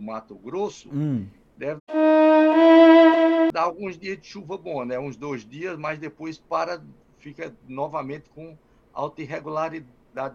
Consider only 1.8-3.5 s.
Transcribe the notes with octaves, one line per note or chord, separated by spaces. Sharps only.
D#4
E4
E4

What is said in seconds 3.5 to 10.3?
dar alguns dias de chuva boa, né? Uns dois dias, mas depois para, fica novamente com alta irregularidade